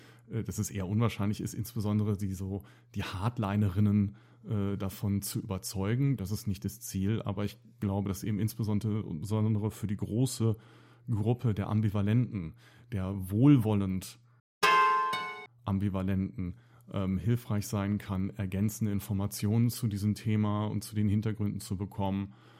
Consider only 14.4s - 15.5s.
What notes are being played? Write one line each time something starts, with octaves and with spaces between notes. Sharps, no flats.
F4 G#4 A4 C5 E5 F5
F#5